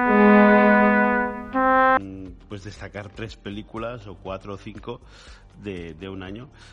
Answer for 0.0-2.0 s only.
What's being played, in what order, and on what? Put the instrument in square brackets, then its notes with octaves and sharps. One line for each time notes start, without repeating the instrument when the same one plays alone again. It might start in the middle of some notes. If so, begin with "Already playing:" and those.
Already playing: [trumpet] B3
[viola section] G#3
[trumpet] C4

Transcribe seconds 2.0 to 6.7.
pues destacar tres películas o cuatro o cinco de, un año.